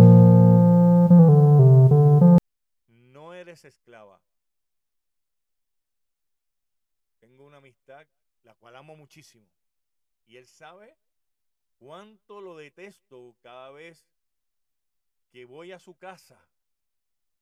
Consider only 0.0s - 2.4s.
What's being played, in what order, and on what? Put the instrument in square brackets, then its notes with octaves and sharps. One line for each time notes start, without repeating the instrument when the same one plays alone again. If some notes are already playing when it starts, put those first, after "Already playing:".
Already playing: [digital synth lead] A#2 [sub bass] F3
[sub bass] F3
E3
D3
C3
D3
F3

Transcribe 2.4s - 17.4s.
no eres esclava. Tengo una amistad la cual amo muchísimo. Y él sabe cuánto lo detesto cada vez que voy a su casa.